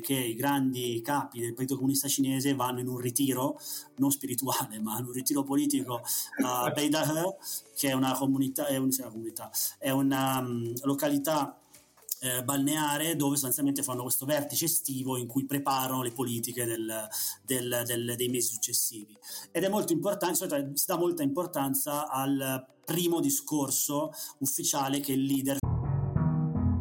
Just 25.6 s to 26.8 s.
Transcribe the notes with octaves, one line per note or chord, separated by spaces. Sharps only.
D#1
F#1 G2 A#2
D#3 F3 G3 B3
B1 F2 G#3 B3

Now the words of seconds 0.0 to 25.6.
Che i grandi capi del Partito Comunista Cinese vanno in un ritiro, non spirituale, ma in un ritiro politico a Beidahe, che è una comunità, è, un, una comunità, è una um, località eh, balneare dove sostanzialmente fanno questo vertice estivo in cui preparano le politiche del, del, del, dei mesi successivi. Ed è molto importante, si dà molta importanza al primo discorso ufficiale che il leader